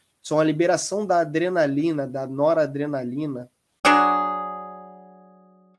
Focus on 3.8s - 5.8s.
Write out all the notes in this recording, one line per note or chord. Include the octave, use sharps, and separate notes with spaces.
F#3 D4 F#4 G#4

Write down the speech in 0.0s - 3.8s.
são a liberação da adrenalina, da noradrenalina,